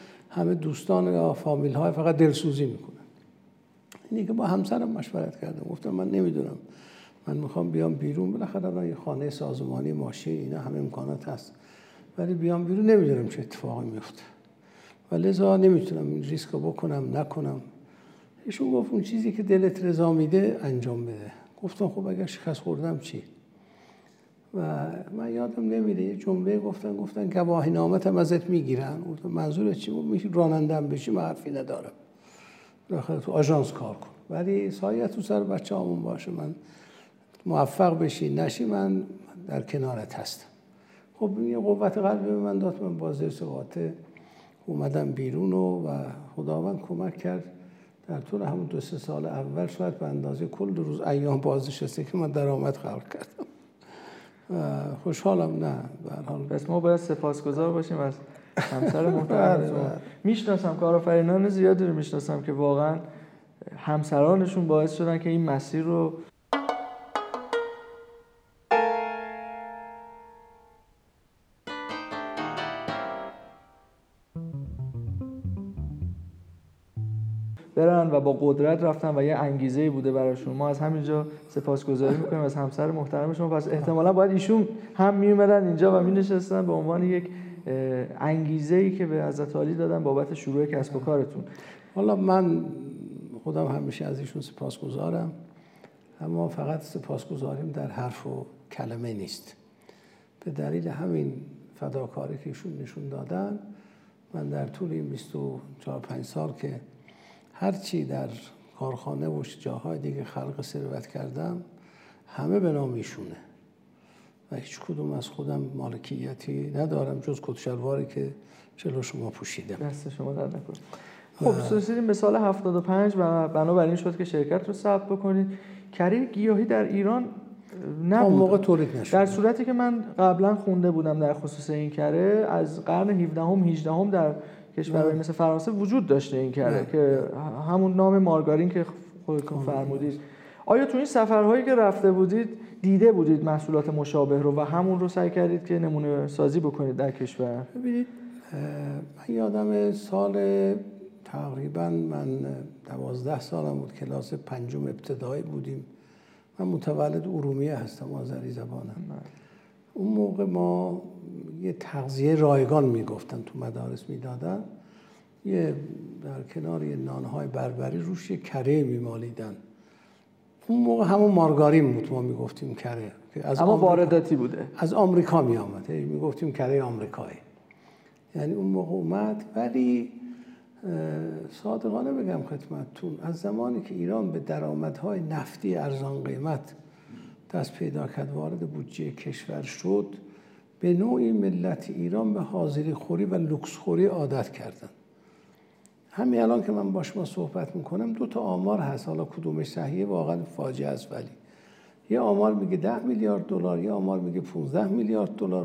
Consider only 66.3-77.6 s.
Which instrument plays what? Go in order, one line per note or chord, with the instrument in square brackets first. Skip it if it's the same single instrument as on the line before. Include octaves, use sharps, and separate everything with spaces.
[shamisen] C#4
F#5
G#4
B3
A#4
[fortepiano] A3 A#4 F5 G#5 A5
[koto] D4 B4
D#4 C5 G5
A3 D4 G4
A#2 D#3 G#3 A#3 D#4 F#4
E4 G4 D5 D#5 F#5
G3 A#3 C4 C#4 E4 A#4
[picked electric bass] E3
C#3
D1
C3
A#2
F#2
C4
F#2
G3
D2
D3
F2
[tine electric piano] A2